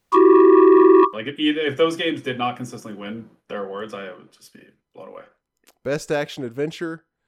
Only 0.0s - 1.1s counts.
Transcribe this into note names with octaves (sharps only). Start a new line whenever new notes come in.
E4 F#4 G4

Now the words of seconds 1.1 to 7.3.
Like if either if those games did not consistently win their awards, I would just be blown away. Best Action Adventure.